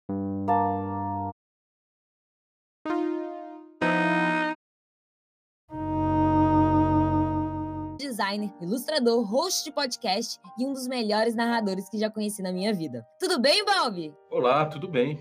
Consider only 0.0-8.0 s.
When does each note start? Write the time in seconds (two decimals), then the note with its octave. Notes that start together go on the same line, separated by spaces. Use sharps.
0.09 G2
0.48 A#3 A5
2.85 D#4 F4
3.81 F3 B3 D#4 E4
5.73 F#1 D#4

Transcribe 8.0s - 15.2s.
designer, ilustrador, host de podcast e um dos melhores narradores que já conheci na minha vida. Tudo bem, Balbi? Olá, tudo bem.